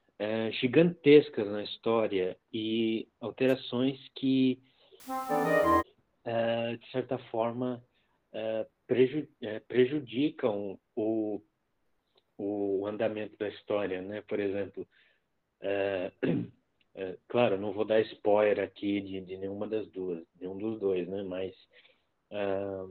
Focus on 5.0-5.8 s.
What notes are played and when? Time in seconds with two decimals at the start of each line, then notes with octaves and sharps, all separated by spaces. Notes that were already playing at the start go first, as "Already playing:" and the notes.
5.08 C4
5.30 E3 B3 C#4 D4 A4 D5
5.45 D#4 G#4 A#4 D5 D#5
5.63 E2 E4 C6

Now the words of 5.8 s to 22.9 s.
é, de certa forma, é, é prejudicam o, o andamento da história, né? Por exemplo, é, é, claro, não vou dar spoiler aqui de, de nenhuma das duas, nenhum dos dois, né? Mas